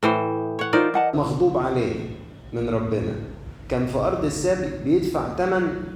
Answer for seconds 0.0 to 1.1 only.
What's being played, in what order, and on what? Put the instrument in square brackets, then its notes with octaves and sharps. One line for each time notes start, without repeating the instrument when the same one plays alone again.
[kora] A2 E3 C5
C#5 F#5
[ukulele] D#4 F4 [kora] A#4 C5 D5
[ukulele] D#5 F#5 A5